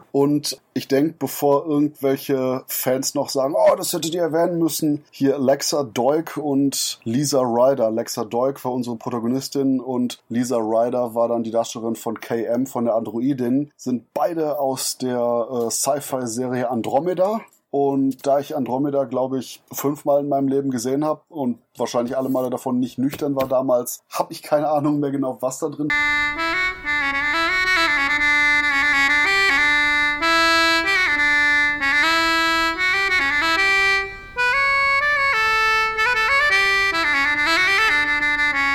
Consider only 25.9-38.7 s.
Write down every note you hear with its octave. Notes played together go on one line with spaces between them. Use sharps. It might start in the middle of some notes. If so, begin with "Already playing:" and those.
Already playing: D4
E4
F#4
D4
C#4
C#4
D4
E4
F#4
F#4
E4
D4
C#4
D4
D4
D4
C#4
D4
C#4
D4
G4
C#4
D4
E4
G4
F#4
D4
D4
C#4
D4
E4
F#4
G4
F#4
C#4
D4
E4
G4
B4
C#5
D5
C#5
A4
A4
B4
A4
C#5
D5
G4
E4
D4
C#4
D4
D4
E4
F#4
G4
A4
D4
D4
D4
D4
C#4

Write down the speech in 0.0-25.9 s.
Und ich denke, bevor irgendwelche Fans noch sagen, oh, das hättet ihr erwähnen müssen, hier Lexa Doig und Lisa Ryder. Lexa Doig war unsere Protagonistin und Lisa Ryder war dann die Darstellerin von KM, von der Androidin, sind beide aus der äh, Sci-Fi-Serie Andromeda. Und da ich Andromeda, glaube ich, fünfmal in meinem Leben gesehen habe und wahrscheinlich alle Male davon nicht nüchtern war damals, habe ich keine Ahnung mehr genau, was da drin